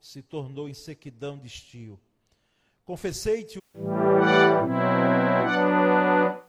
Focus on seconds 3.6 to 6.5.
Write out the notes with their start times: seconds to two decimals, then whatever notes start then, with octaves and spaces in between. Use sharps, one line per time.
3.76 A2 E3 G3
4.18 D5 F#5
4.59 B2 F#3 C4 E4
5.42 F#3 B3 D4 D5 F#5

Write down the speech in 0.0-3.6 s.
se tornou em sequidão de estio. Confessei-te